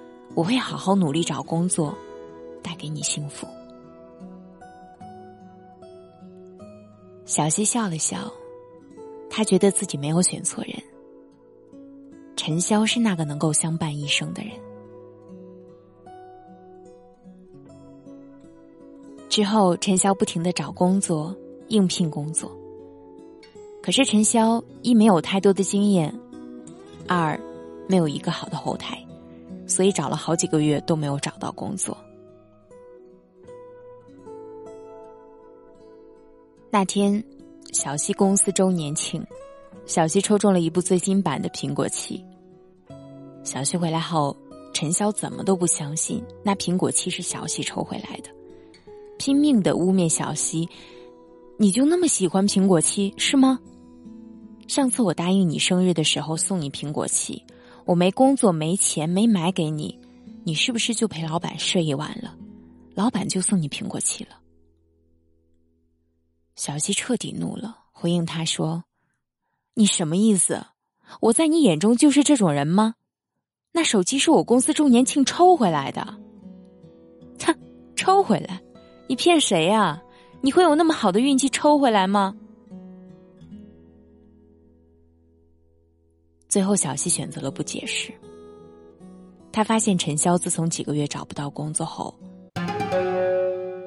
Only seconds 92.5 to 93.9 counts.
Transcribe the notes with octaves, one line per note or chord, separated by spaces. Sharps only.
F3
G#4
G4
F#3